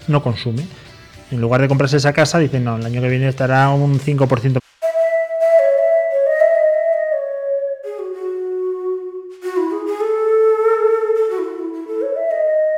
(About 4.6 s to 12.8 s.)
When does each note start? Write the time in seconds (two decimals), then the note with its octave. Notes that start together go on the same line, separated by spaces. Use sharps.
4.82 E5
4.98 E5
5.40 E5
5.59 C#5
5.78 E5
6.12 C#5
6.27 D#5
6.40 E5
6.55 D#5
6.74 E5
6.93 D#5
7.12 C#5
7.84 G#4
7.99 F#4
8.13 F#4
9.43 F#4
9.57 E4
9.71 G#4
9.86 G#4
10.01 A4
11.15 A4
11.30 F#4
11.38 E4
11.44 F#4
11.59 E4
11.73 E4
11.87 A4
12.02 C#5
12.16 E5
12.31 D#5